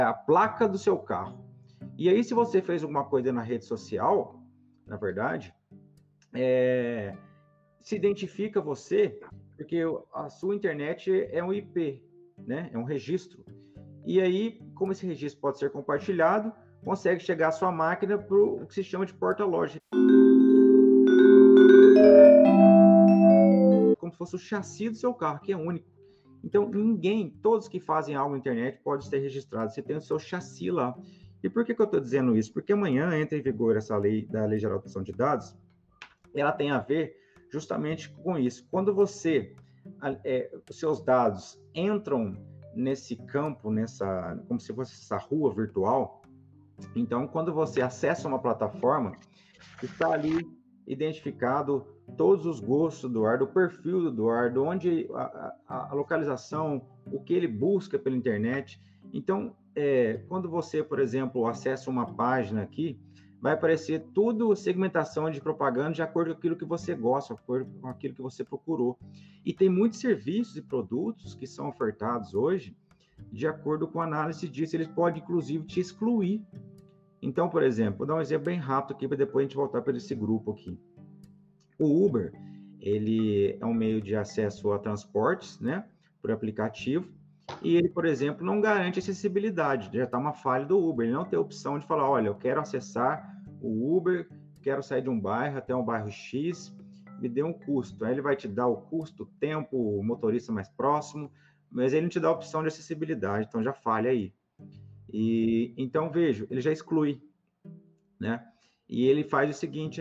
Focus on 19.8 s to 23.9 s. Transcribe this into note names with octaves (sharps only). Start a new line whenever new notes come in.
A3 C4 E4 F#4
G4
F#4
G4
G#4
G4
F#4
A3 C4 F4 G4
F#4
G4
G#4
D#5
D5
D#5
G3 B3 E4 E5
E5
C#5
C5
G#3 C4 E4 A4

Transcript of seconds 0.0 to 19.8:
é a placa do seu carro. E aí, se você fez alguma coisa na rede social, na verdade, é, se identifica você, porque a sua internet é um IP, né? É um registro. E aí, como esse registro pode ser compartilhado, consegue chegar à sua máquina para o que se chama de porta-loja,